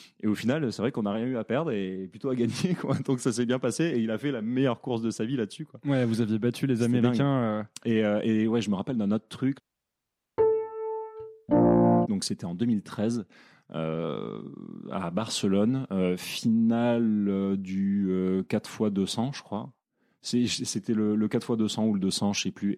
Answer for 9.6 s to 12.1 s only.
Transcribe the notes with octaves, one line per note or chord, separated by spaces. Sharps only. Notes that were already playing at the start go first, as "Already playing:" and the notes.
A4
A#2 F3 D4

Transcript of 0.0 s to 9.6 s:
Et au final, c'est vrai qu'on n'a rien eu à perdre et plutôt à gagner, quoi. Donc, ça s'est bien passé et il a fait la meilleure course de sa vie là-dessus, quoi. Ouais, vous aviez battu les Américains. euh, Et, euh, et ouais, je me rappelle d'un autre truc.